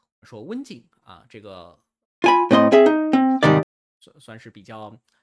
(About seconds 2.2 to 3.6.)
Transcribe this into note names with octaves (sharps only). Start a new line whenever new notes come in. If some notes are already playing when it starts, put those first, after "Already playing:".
F4 G#5 B5
A2 C4 D#5 C6
C4 G#4 E5
D#4
C4
G#2 C3 D#3 G3 D5